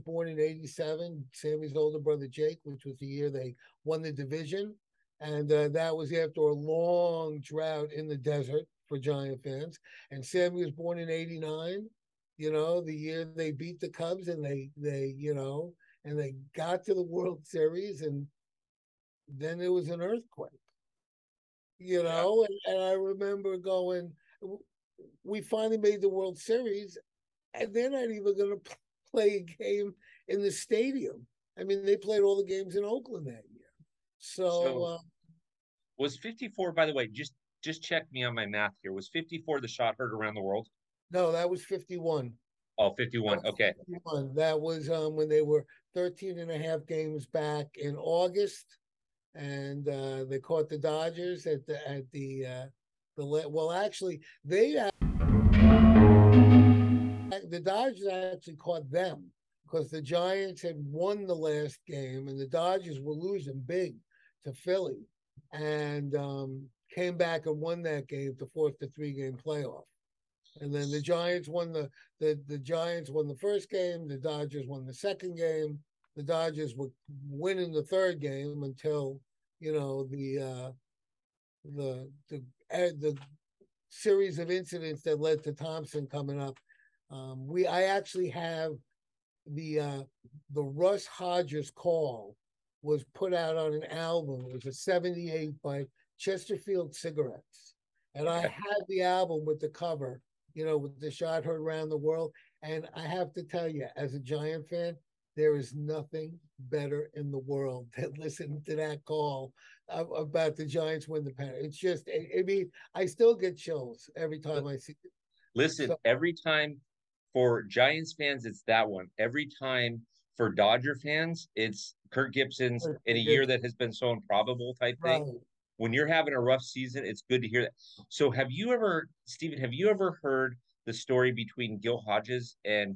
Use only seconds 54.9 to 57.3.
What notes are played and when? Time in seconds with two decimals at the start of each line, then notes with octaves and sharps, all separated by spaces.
55.02 F2
55.20 E2
55.28 G#2
55.33 F2
55.45 F2
55.53 G#3
55.58 E2 A3
55.70 F2
55.82 F2
55.95 G#2
56.33 B3
56.51 B3